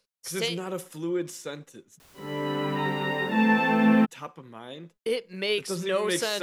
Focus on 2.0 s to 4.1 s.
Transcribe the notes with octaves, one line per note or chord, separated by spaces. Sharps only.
D3 G3 C4 B5
A#5
E3 A3 C4 A5